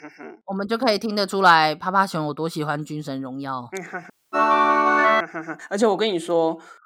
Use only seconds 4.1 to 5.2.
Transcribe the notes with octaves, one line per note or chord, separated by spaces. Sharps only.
A3 D4 F#4 E6
D6
F#5
F#5
D5
A3 E5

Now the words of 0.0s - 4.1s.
我们就可以听得出来，趴趴熊有多喜欢《军神荣耀》。